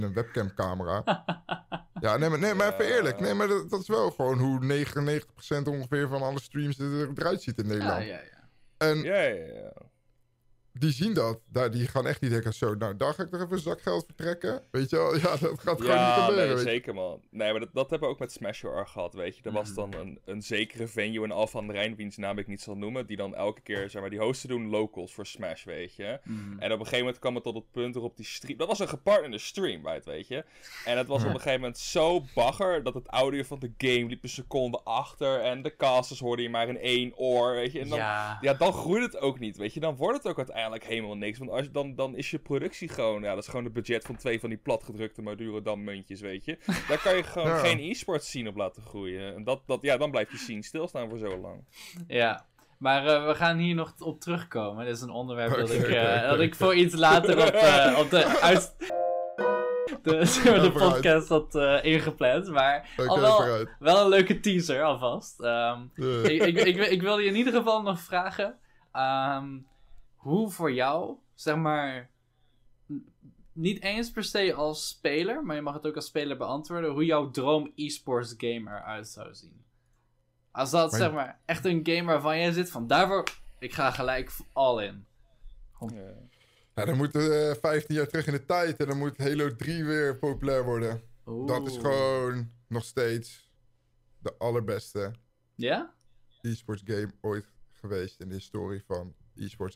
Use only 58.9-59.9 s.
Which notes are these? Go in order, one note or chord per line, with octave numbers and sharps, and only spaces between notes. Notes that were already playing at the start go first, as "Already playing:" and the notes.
Already playing: F4 C5 D#5 G5
B4 D#5 B5